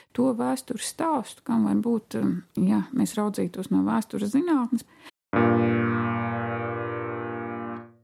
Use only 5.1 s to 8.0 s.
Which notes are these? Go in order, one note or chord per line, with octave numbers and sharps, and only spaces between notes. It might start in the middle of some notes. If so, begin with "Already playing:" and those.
G2 A#2